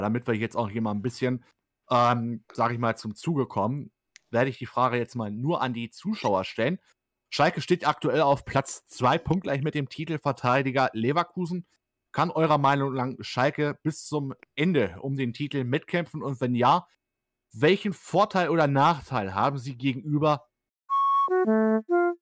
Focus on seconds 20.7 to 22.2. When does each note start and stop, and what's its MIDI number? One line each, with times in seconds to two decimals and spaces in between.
20.90 21.28 85
21.29 21.46 66
21.46 21.76 57
21.89 22.09 65